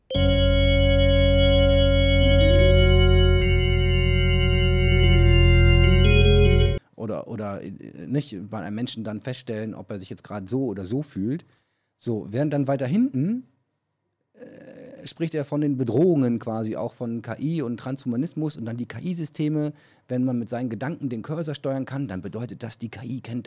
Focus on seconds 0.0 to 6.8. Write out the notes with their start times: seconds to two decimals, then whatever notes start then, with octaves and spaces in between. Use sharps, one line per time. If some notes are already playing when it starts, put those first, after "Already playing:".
0.11 C5
0.15 F#1 F2 C#3 F#3 C#4 C#5
2.22 C4
2.32 C#4
2.41 D#4
2.49 F4
2.59 F#3 F#4
3.40 F#1 F2 C3 F3
4.92 F#4
5.04 F3 F4
5.84 F#3 F#4
6.05 G#3 G#4
6.25 G#3 G#4
6.45 F#3 F#4
6.60 G#4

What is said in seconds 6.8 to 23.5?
oder, oder äh, nicht bei einem Menschen dann feststellen, ob er sich jetzt gerade so oder so fühlt. So, während dann weiter hinten äh, spricht er von den Bedrohungen quasi auch von KI und Transhumanismus und dann die KI-Systeme, wenn man mit seinen Gedanken den Cursor steuern kann, dann bedeutet das, die KI kennt